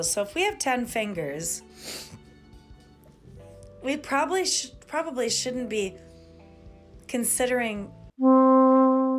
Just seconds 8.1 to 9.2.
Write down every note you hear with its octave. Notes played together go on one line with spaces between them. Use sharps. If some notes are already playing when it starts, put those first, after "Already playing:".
C4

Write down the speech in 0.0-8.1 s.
So if we have 10 fingers, we probably sh- probably shouldn't be considering